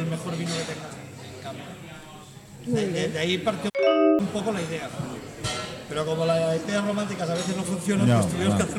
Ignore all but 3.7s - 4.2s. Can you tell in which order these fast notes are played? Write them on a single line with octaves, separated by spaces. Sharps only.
C#5 G4 E5 D#4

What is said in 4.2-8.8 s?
un poco la idea. Pero como las ideas románticas a veces no funcionan, No, pues tuvimos no. que hacer